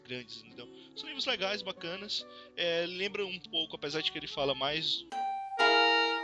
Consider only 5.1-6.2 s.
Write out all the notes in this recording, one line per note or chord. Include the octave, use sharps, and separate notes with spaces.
G5
E4 G#4 A#4 F5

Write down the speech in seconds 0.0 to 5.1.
grandes, entendeu? São livros legais, bacanas. É, lembra um pouco, apesar de que ele fala mais